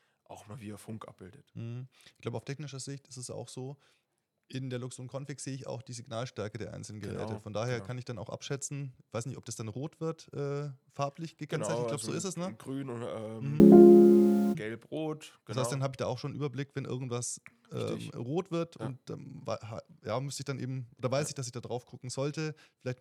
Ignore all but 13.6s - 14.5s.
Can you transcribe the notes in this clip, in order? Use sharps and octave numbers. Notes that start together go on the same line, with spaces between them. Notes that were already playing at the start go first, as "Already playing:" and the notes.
Already playing: F3 G#3 C#4
F4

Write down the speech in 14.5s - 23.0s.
gelb-rot. Das heißt, dann habe ich da auch schon einen Überblick, wenn irgendwas ähm, rot wird ja. und ähm, ja, müsste ich dann eben, oder weiß ich, dass ich da drauf gucken sollte, vielleicht